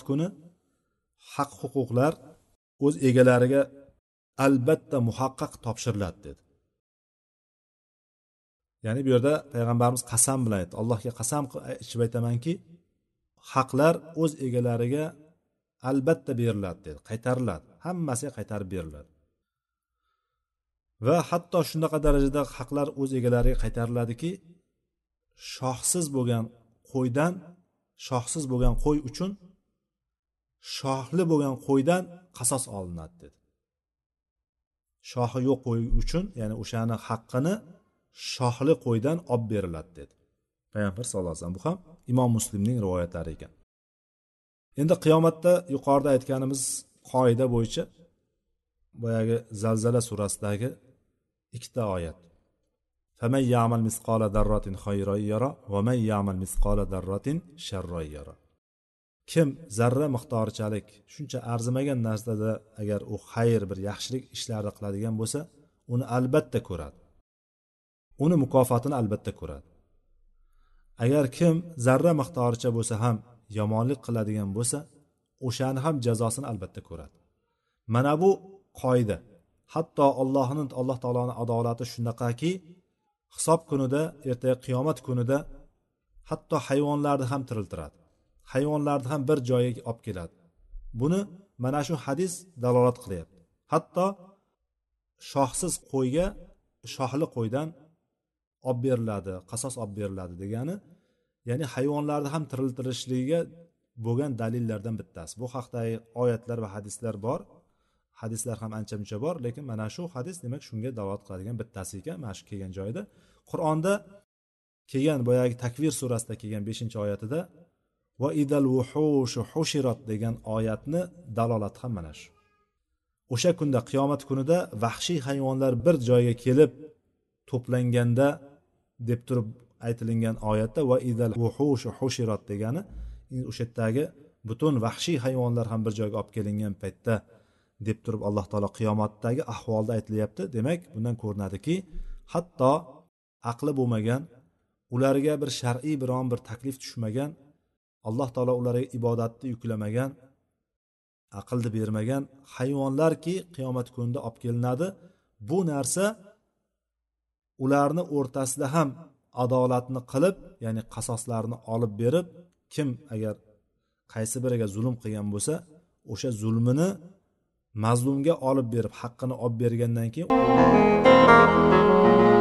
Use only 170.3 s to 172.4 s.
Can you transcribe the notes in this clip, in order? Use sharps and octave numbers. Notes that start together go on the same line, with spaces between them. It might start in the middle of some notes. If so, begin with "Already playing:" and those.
Already playing: A#3 C4
B2
E2
G#3
E2
B2 A#3 C4
E2
G#3 A#3
G#3
G#3
E2
F#3
F#3
A#2
A#2